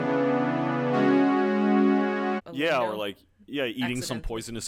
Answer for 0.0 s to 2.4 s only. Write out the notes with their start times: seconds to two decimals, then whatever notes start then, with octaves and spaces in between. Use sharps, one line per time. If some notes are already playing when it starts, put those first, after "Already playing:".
Already playing: C#3 E3 B3 D4
0.92 G#3 C#4 F#4